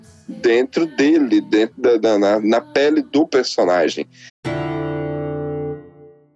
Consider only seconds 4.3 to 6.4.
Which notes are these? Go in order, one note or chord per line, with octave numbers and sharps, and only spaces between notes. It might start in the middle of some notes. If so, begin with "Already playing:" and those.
F2 D3 E4